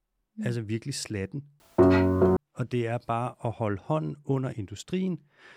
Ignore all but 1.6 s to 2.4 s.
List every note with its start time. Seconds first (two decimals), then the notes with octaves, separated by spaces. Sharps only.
1.78 F#2 F#4
2.22 F#3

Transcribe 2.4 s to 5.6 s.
Og det er bare at holde hånden under industrien,